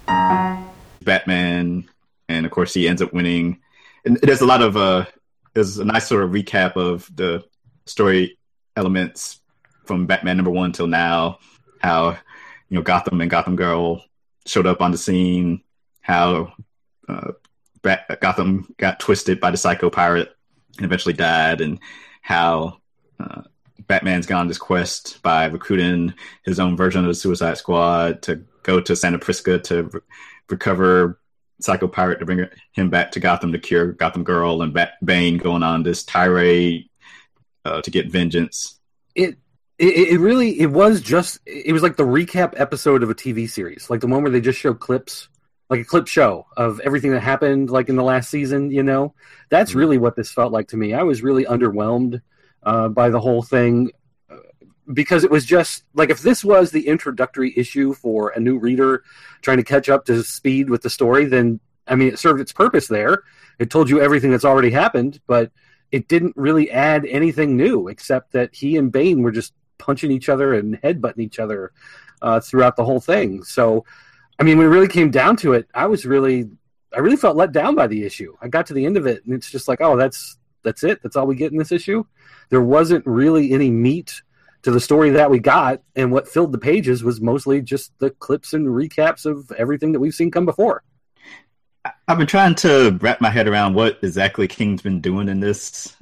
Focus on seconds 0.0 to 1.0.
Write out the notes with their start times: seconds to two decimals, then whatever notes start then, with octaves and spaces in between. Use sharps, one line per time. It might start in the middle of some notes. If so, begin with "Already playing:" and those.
0.08 F#2 A#5
0.30 F#3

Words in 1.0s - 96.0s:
Batman, and of course he ends up winning. And there's a lot of uh, there's a nice sort of recap of the story elements from Batman number one till now. How you know Gotham and Gotham Girl showed up on the scene. How uh, Gotham got twisted by the Psycho Pirate and eventually died, and how uh, Batman's gone on this quest by recruiting his own version of the Suicide Squad to go to Santa Prisca to re- recover Psycho Pirate to bring him back to Gotham to cure Gotham Girl, and Bat- Bane going on this tirade uh, to get vengeance. It, it it really it was just it was like the recap episode of a TV series, like the one where they just show clips, like a clip show of everything that happened, like in the last season. You know, that's Mhm. really what this felt like to me. I was really underwhelmed uh, by the whole thing uh, because it was just like if this was the introductory issue for a new reader trying to catch up to speed with the story, then I mean it served its purpose there. It told you everything that's already happened, but it didn't really add anything new except that he and Bane were just punching each other and headbutting each other uh, throughout the whole thing. So, I mean, when it really came down to it, I was really, I really felt let down by the issue. I got to the end of it, and it's just like, oh, that's that's it. That's all we get in this issue. There wasn't really any meat to the story that we got, and what filled the pages was mostly just the clips and recaps of everything that we've seen come before. I've been trying to wrap my head around what exactly King's been doing in this